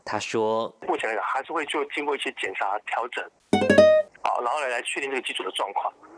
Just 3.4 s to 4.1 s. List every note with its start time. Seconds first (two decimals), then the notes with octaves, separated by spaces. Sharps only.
3.53 F#5
3.61 C5
3.70 C#5
3.78 D#5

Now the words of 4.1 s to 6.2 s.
好，然后来来确定这个机组的状况，